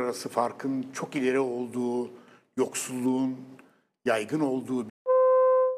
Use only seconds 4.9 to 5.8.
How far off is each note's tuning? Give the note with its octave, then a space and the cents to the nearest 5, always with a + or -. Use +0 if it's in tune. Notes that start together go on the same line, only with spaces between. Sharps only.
C5 -25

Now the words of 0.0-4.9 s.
arası farkın çok ileri olduğu, yoksulluğun yaygın olduğu